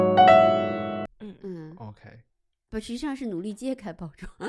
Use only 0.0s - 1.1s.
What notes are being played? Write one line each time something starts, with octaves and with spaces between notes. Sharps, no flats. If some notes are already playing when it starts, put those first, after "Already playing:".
Already playing: G#2 F#3 C#5
F#5
E5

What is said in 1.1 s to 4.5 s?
嗯嗯，OK，不，实际上是努力揭开包装。